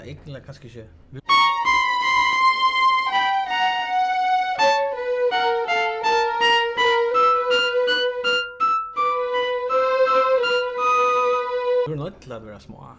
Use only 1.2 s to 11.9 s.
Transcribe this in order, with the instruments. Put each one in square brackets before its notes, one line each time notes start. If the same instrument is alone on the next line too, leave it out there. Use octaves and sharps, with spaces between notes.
[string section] A#5 [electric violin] C#6
[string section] B5 [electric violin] C6
[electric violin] C6
[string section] C6
[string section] G5 [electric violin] B5
[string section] F#5 [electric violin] A#5
[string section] F#5
[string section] C#5 [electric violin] A5
[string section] B4
[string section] A#4 [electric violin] F#5
[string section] A4 [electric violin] F5
[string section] A#4 [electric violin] A5
[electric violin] A#5
[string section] A#4 [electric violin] B5
[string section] B4 [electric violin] E6
[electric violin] F6
F#6
F6
E6
[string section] B4 [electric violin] D6
[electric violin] B5
[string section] C5 [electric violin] E6
[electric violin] E6
[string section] B4 [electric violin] F6
[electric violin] D#6